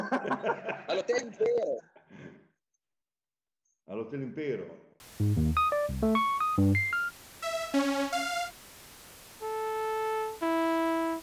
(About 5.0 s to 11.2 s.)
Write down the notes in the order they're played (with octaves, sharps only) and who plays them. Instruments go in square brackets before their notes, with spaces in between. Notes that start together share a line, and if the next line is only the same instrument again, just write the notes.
[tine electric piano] G#2
D#2
D#6
D5
C2
A3
C#6
D#6
G2
C7
F6
[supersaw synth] E5
C#4
F5
[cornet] A4
E4